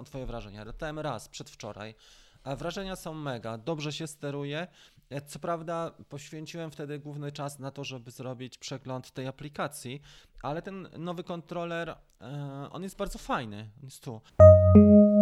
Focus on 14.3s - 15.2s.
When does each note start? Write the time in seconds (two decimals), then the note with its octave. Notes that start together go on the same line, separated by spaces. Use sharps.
14.39 F#2 D#5
14.75 G#3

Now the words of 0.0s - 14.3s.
Twoje wrażenia? Latałem raz, przedwczoraj. A wrażenia są mega, dobrze się steruje. E, co prawda poświęciłem wtedy główny czas na to, żeby zrobić przegląd tej aplikacji, ale ten nowy kontroler, e, on jest bardzo fajny. On jest tu.